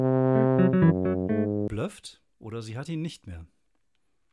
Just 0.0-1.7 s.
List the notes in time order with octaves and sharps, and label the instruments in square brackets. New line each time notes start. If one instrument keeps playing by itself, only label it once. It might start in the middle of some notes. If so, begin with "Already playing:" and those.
Already playing: [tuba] C3
[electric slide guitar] A3
F#3
F#3
[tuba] F#2 [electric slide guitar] E3
[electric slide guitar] F#3
[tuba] G#2 [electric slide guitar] A3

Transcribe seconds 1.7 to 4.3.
blufft, oder sie hat ihn nicht mehr.